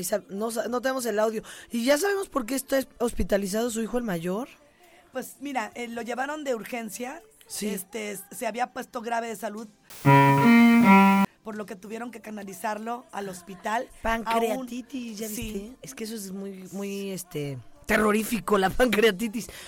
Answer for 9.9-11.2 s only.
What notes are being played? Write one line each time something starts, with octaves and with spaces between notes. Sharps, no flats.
C#3
A#3
G3